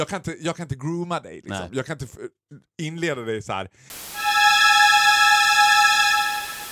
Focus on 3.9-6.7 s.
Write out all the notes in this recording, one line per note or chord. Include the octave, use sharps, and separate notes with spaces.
G#5 E6 G#6 A6